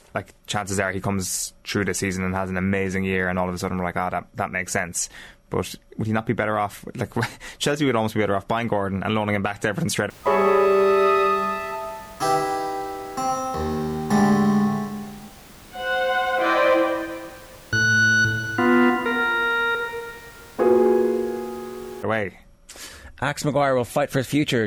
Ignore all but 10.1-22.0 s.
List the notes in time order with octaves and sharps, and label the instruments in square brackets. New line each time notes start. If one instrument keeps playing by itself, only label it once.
[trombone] G3 [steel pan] G#4 C#5 B5 [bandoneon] E5 A5 [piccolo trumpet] D#6
[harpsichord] D#4 E4 G4 B4
C4
D#2
A2 D3 G3 G#3
[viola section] C5 F#5
E4 C5 D5 D#5 G5
[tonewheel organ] A2 F#6
B3 F4
A#4
[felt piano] A#3 F4 F#4 G#4 B4